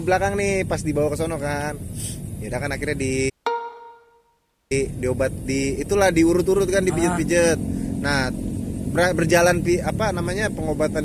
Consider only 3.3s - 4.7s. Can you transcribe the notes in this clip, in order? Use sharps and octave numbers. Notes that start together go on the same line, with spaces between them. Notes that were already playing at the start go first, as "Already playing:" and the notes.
A#4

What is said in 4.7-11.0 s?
diobat di itulah diurut-urut kan dipijet-pijet nah ber- berjalan pi, apa namanya pengobatan